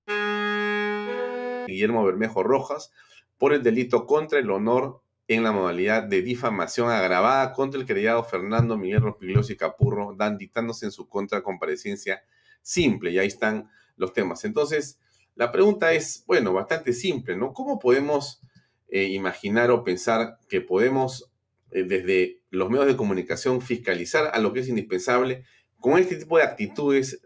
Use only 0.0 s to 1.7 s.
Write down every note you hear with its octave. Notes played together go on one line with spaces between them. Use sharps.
G#3
B3